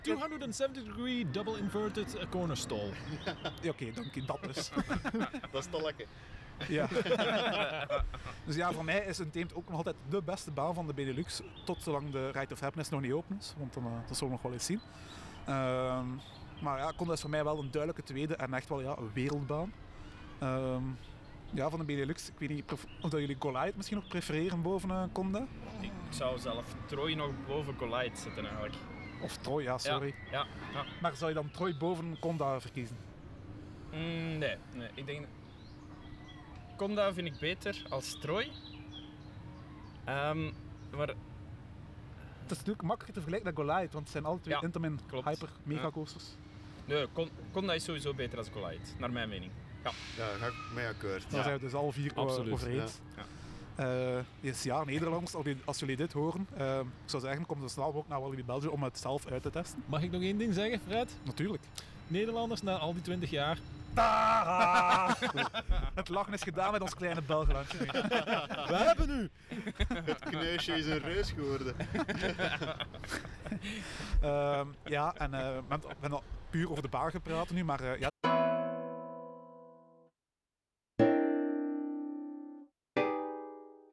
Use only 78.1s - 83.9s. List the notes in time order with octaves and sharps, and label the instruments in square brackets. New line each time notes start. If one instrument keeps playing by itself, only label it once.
[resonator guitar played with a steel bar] E3 B3 C4 B4 C#5 E5
[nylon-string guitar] C4 D4 E4 A#4 C#5 D#5
[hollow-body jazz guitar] D#4 G4 G#4 B4 D5